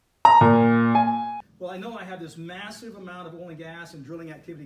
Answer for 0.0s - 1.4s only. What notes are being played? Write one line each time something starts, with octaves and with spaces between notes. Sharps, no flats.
A#5
A#2
G#5